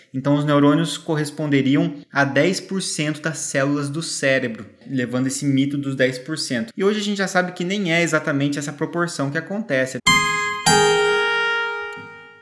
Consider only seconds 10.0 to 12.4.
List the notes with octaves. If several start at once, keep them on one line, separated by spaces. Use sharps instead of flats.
G#4 C6
G#4 A#4 G5 G#5